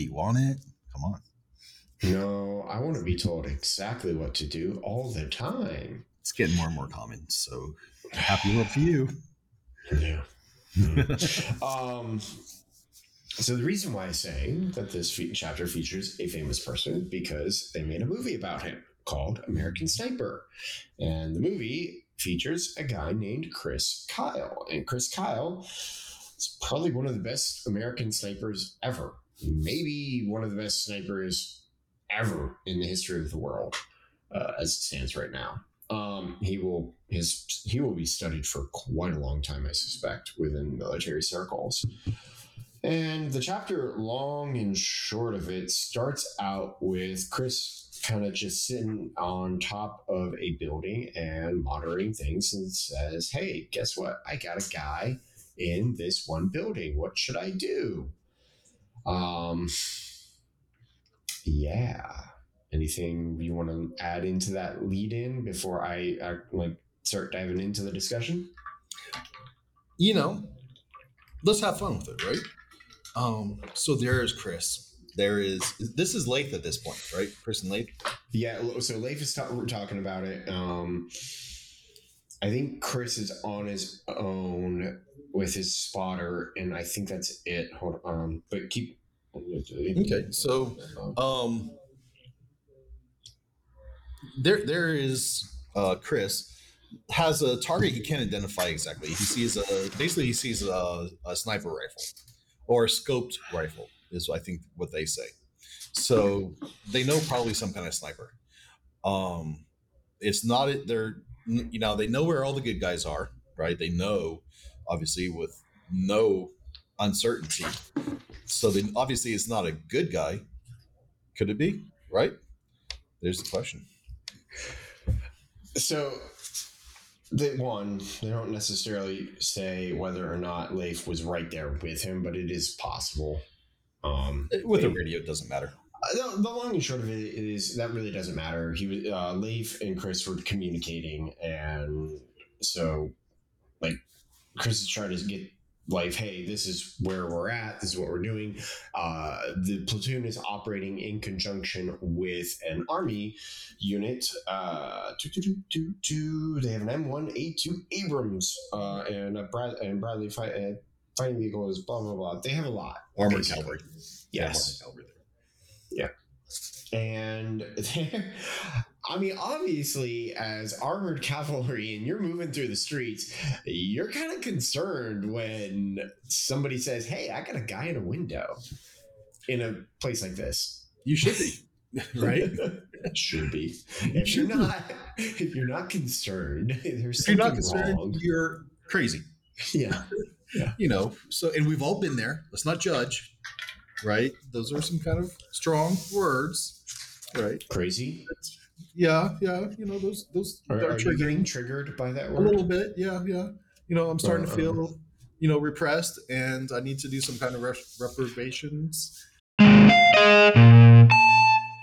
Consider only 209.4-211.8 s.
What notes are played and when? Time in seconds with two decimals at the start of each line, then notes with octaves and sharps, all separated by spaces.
209.60 D#2 G#3
209.89 F5
210.14 G#4 D#5
210.56 A#2
211.11 A5